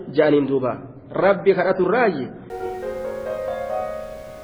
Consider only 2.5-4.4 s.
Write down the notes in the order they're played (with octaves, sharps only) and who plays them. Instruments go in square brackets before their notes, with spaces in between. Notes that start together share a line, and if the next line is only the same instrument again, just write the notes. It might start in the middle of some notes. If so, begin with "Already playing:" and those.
Already playing: [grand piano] F#4 A#4
F#4 A#4
G#4 C5
A#4 C#5
C5 D#5
C#5 F5
D#5 F#5